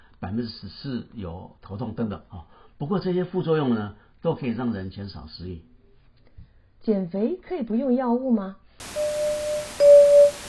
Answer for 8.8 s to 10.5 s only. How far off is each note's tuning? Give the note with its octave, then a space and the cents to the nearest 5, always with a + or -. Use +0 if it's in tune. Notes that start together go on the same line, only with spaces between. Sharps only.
D5 +35
D5 -35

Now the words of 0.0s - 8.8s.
百分之十四有头痛等等啊。不过这些副作用呢，都可以让人减少食欲。减肥可以不用药物吗？